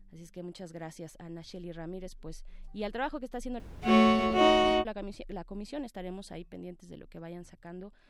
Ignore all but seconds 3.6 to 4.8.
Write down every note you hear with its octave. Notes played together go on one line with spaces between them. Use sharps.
A3 F#4 C#5
D#4 F#4